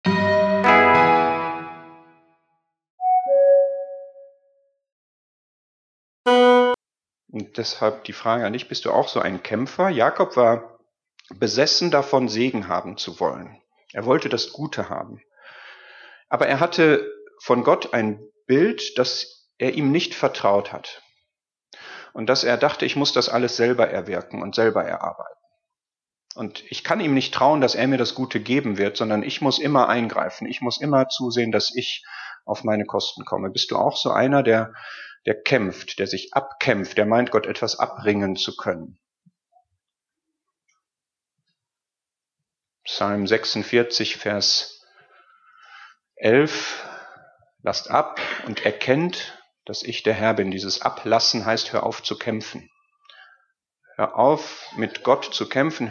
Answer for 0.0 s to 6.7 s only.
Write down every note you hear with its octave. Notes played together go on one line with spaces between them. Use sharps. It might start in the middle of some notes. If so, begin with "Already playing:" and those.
G2 D#5
B3 E4 G#4
E3 G#5
F#5
C#5
B3